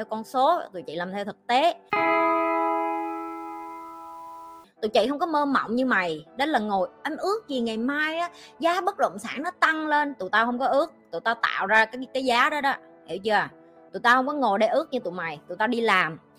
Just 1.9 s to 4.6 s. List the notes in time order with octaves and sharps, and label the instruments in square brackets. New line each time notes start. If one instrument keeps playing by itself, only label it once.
[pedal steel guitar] E4 G#4